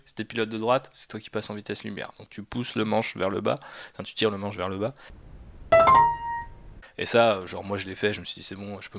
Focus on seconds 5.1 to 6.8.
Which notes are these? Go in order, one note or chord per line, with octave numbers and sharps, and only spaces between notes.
E5
E6
C6
A#5